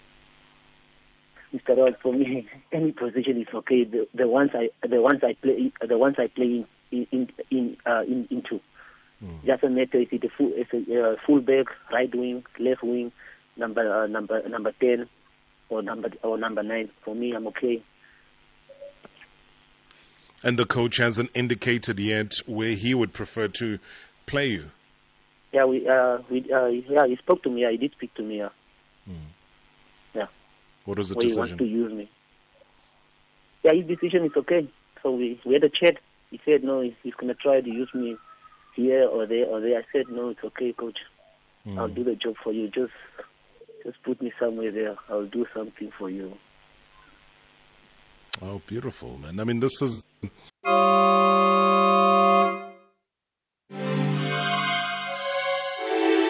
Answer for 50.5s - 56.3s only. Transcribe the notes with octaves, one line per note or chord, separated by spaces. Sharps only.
G3 F4 C#5 F5 C6 D#6
D3 G3 C4
F5 C6 C#6 D#6 F#6 G6
C#5 F#5 C6
E4 F#4 G4 A4